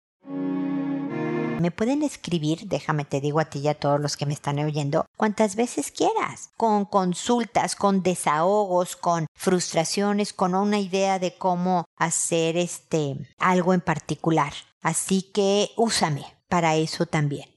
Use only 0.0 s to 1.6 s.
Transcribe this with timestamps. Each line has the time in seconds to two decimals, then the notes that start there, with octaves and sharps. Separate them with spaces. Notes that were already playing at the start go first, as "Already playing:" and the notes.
0.24 D#3 F#3 C#4
1.08 C3 D#3 A#3 F4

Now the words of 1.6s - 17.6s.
me pueden escribir, déjame te digo a ti y a todos los que me están oyendo, cuantas veces quieras, con consultas, con desahogos, con frustraciones, con una idea de cómo hacer este algo en particular. Así que úsame para eso también.